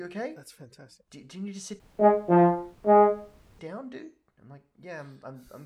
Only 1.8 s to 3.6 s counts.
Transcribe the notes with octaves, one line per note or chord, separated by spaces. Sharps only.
G#3
F3
G#3